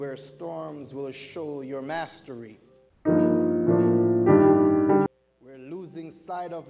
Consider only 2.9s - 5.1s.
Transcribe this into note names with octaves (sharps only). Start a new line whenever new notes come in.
G2 F3 A#3 D#4
A2 F3 A#3 D4
G2 D#3 G3 D4 G4
D3 G3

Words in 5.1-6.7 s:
Where losing sight of